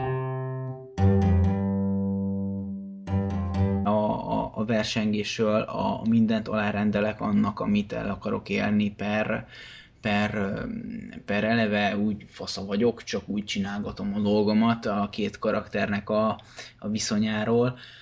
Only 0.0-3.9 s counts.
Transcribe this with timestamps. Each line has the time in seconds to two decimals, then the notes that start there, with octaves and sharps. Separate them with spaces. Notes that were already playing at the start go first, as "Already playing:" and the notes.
Already playing: C3
0.98 G2
1.22 F2
1.44 G2
3.07 G2
3.30 F2
3.54 G2